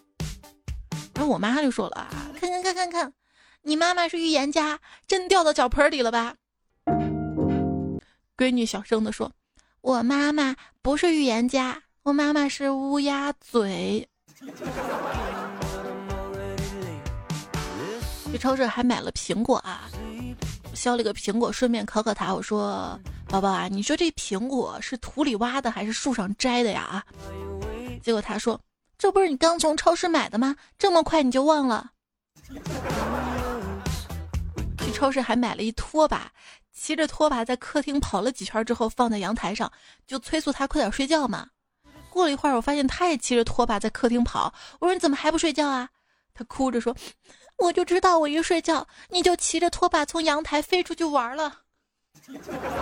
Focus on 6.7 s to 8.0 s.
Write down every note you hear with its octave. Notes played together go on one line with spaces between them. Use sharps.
D#2 D#3 A3 D#4 F5
F2 D#3 G3 C4 D#4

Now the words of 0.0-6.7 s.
然后我妈就说了啊：“看看看看看，你妈妈是预言家，真掉到脚盆里了吧？”